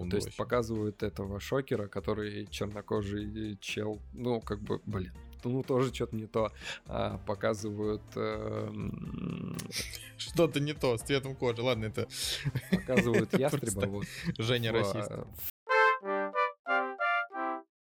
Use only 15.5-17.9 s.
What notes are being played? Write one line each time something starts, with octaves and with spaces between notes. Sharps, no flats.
A4 C5
G3 D4 G4
B4 D5
C4 G4 D5 F5
D5 F5
C4 E4 G4